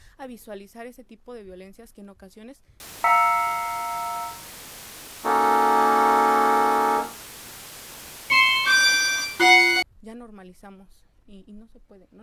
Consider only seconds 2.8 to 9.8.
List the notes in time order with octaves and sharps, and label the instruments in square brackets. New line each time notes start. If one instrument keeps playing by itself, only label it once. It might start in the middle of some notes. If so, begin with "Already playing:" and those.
[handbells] F5 A#5 E6 B6 C#7
[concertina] A#3 C#4 D#4 F#4 A4
[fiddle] C6 [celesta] C#7 E7
[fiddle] D6 [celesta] G6
[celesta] F4 F#6 C7 [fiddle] F#5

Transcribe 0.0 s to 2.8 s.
a visualizar ese tipo de violencias que en ocasiones